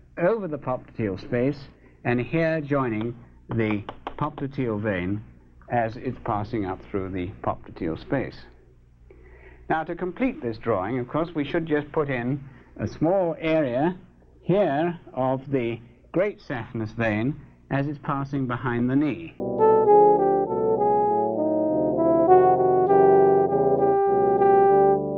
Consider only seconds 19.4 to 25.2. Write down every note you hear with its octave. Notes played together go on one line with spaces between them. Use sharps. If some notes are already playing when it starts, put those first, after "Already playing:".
Already playing: C2 B2 G3
A4
D2 D3 F3 G#4
G4
C#2 B2 F#3 A4
G#4
A2 F#3
D#4
D2 C3 F3
E4
F2 C3 D#3 F#4
F#4
F#2 C#3 E3 G4
E2 C#3 E3 G3 G4
G4
C#2 B2 F#3
G4
D2 D3 G3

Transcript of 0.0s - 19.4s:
over the popliteal space, and here joining the popliteal vein as it's passing up through the popliteal space. Now to complete this drawing, of course, we should just put in a small area here of the great saphenous vein as it's passing behind the knee.